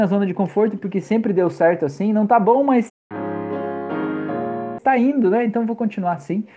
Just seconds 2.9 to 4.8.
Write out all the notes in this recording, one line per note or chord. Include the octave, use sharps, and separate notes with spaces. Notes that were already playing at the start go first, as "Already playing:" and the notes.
G#2 F3 C#4
G#3 C#4 F4
F2 D#3 G#3 D#4 A#4
A#2 G#3 F4 C#5